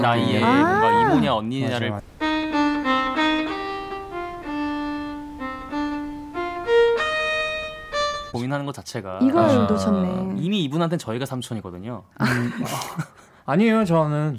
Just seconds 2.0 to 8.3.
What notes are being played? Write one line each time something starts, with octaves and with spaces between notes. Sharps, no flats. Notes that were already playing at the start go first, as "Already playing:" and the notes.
D#4
D4
C4
D#4
G4
F4
D4
C4
D4
F4
A#4
D#5
D5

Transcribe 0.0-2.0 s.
나이에 아. 뭔가 이모냐 언니냐를 맞아, 맞아.